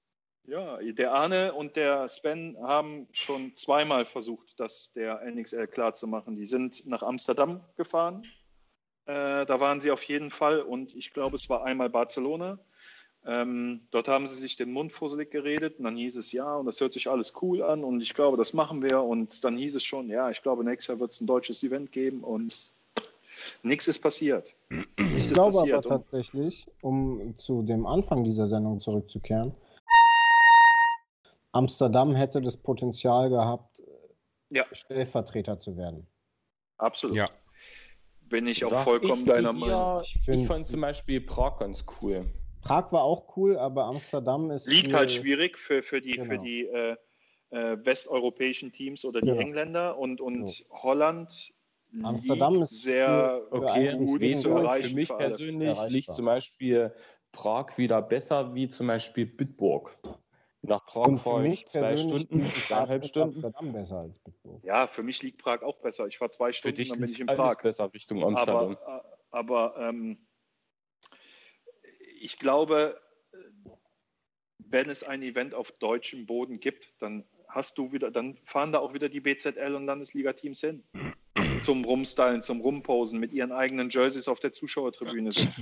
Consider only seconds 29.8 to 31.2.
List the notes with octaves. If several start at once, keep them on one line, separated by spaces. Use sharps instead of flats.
A#5